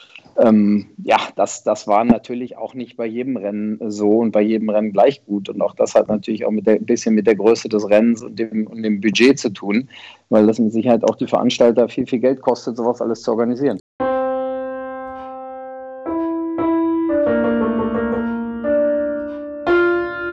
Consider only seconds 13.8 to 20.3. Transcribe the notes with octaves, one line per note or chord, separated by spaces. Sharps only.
C4
E4
E4
D4
A#3
A#3
A3
A3
A#3
A#3
D4
F4